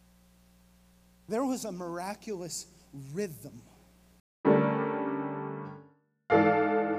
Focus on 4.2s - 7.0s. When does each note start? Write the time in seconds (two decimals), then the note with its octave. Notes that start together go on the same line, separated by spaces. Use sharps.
4.45 D3 G3 A3 C#4 A#4 D5
6.30 G#2 E3 A4 D5 F5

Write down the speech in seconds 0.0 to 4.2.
There was a miraculous rhythm